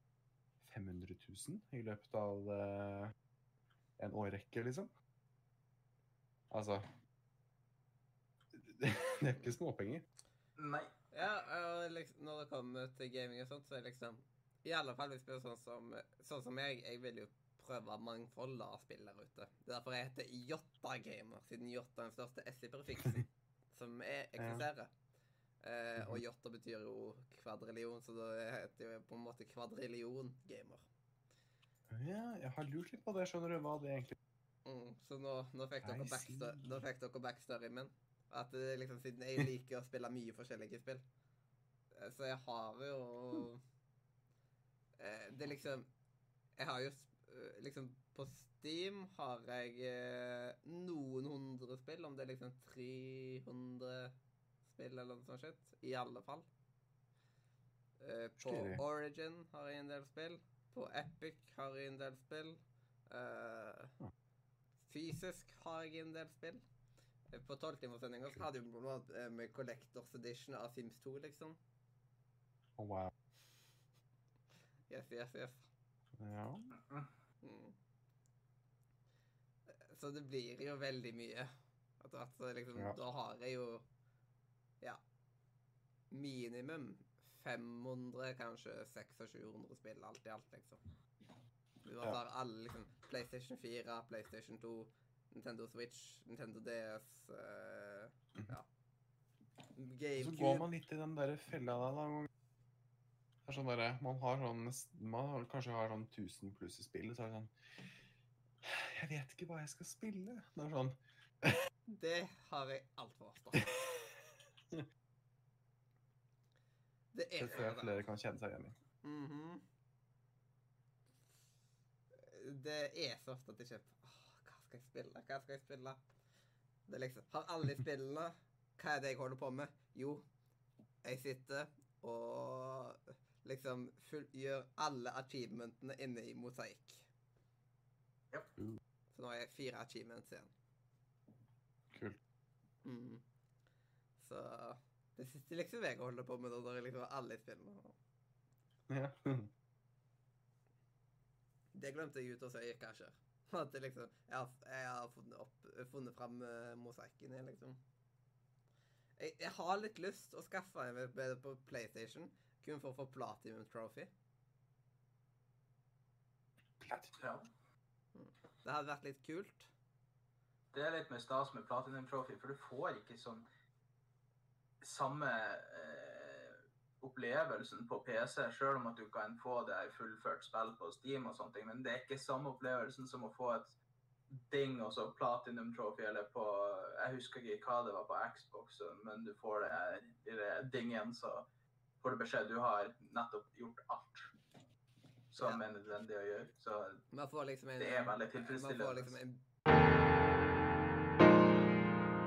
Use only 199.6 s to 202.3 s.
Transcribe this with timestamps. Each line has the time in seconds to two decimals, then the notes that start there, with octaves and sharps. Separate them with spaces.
199.66 F1 D#2 D#3
201.19 A#2 F3 G#3 D#4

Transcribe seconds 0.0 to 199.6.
500 000 i løpet av eh, en årrekke, liksom. Altså Det er ikke småpenger. Nei. Ja, og liksom, når det kommer til gaming og sånt, så er liksom I alle fall hvis det er sånn som, sånn som jeg, jeg vil jo prøve mangfoldet av spill der ute. Det er derfor jeg heter Jotta Gamer, siden Jotta er den største S-i-prefiksen som er, eksisterer. Eh, og Jotta betyr jo kvadrillion, så da heter jeg på en måte Kvadrillion Gamer. Ja, jeg har lurt litt på det. Skjønner du hva det egentlig Mm, så nå, nå fikk dere backstory, see. nå fikk dere backstoryen min. At er liksom siden jeg liker å spille mye forskjellige spill. Eh, Så jeg har jo eh, Det er liksom Jeg har jo eh, liksom På Steam har jeg eh, noen hundre spill, om det er liksom 300 spill eller noe sånt shit. I alle fall. Eh, På Origin har jeg en del spill. På Epic har jeg en del spill. Eh, fysisk har jeg en del spill. På tolvtimerssendinga så hadde vi blant annet eh, med Collectors Edition av Sims 2, liksom. Oh, wow. Yes, yes, yes. Ja. Mm. Så det blir jo veldig mye. etter hvert. så liksom, Ja. Da har jeg jo ja minimum 500, kanskje 600-700 spill alt i alt, liksom. Du Ja. tar alle liksom PlayStation 4, PlayStation 2, Nintendo Switch, Nintendo DS eh, Ja. Så går man litt i den der fella der, da. Det er sånn derre Man har sånn Man har, kanskje har sånn 1000 pluss i spillet, så er det sånn Jeg vet ikke hva jeg skal spille. Det er sånn Det har jeg altfor ofte. Det er Det tror jeg flere kan kjenne seg igjen i. Mhm. Det er så ofte at jeg Hva skal jeg spille? Hva skal jeg spille? Det er liksom Har alle spillene Hva er det jeg holder på med? Jo, jeg sitter og liksom full, gjør alle achievementene inne i mosaikk. Uh. Så nå har jeg fire achievements igjen. Kult. Mhm. Så det siste liksom jeg holder på med da når jeg liksom har alle spillene. Ja. Det glemte jeg ut å si, kanskje. At liksom Jeg har, jeg har funnet, opp, funnet fram uh, mosaikken her, liksom. Jeg, jeg har litt lyst å skaffe meg bedre på PlayStation, kun for å få Platinum Trophy. Ja. Det hadde vært litt kult. Det er litt med stas med Platinum Trophy, for du får ikke sånn samme eh, opplevelsen på PC, selv om at du kan få det i fullført spill på Steam og sånne ting, men det er ikke samme opplevelsen som å få et ding og så Platinum Trophy eller på Jeg husker ikke hva det var på Xbox, men du får det det lille dingen, så får du beskjed du har nettopp gjort alt som Ja. er nødvendig å gjøre. Så Man får liksom en, det er veldig man får liksom en